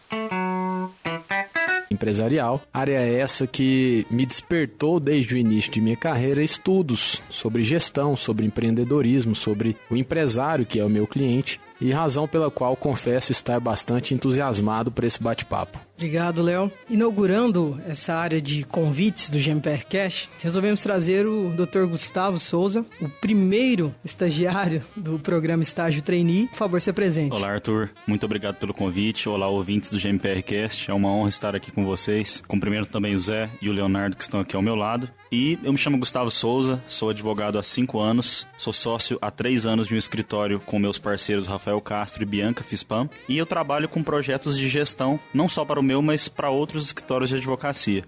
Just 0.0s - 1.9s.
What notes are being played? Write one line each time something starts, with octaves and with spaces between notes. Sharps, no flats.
A3
F#3
E3
G3
E4
F#4